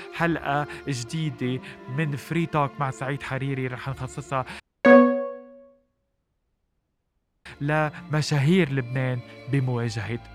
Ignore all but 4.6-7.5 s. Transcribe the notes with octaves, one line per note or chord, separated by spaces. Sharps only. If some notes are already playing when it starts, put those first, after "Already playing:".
B3 C#5